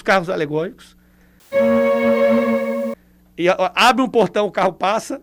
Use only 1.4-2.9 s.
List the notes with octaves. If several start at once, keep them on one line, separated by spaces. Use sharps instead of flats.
A#3 C#5